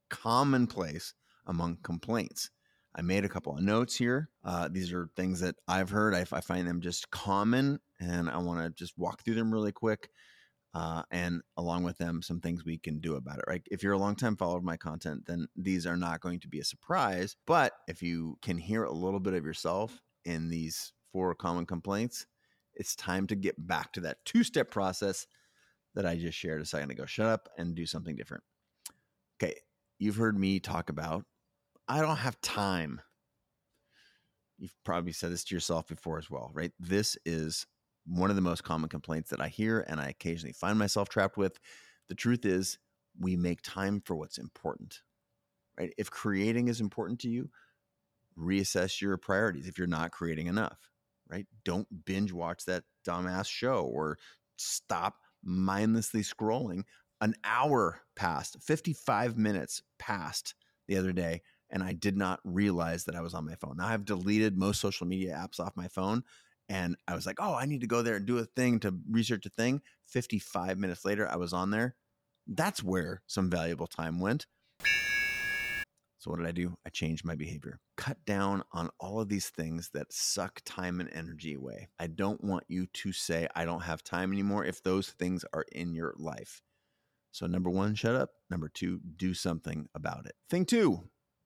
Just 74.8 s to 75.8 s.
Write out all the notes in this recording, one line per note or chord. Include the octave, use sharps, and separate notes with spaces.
G#6 A6 C#7 D7 E7 F7